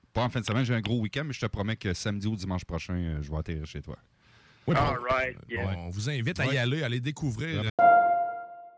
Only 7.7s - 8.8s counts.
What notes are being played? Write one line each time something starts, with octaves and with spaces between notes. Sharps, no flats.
F5